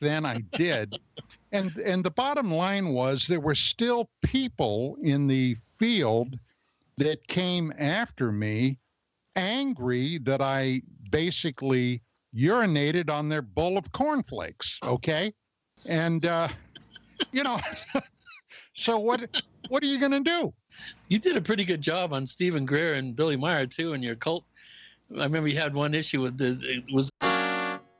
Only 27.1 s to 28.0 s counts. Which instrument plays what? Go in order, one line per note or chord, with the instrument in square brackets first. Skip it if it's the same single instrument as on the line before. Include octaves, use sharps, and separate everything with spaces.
[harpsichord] F#3 A#3 C#4 [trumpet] D4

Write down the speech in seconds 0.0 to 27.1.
then I did. And and the bottom line was there were still people in the field that came after me angry that I basically urinated on their bowl of cornflakes. Okay. And, uh, you know, so what, what are you going to do? You did a pretty good job on Steven Greer and Billy Meier too, and your cult. I remember you had one issue with the it was